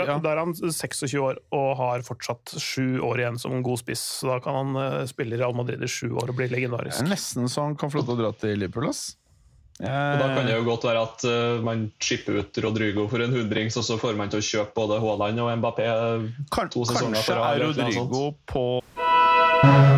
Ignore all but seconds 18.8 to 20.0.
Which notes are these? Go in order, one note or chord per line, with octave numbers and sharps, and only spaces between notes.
B4 E5
C#3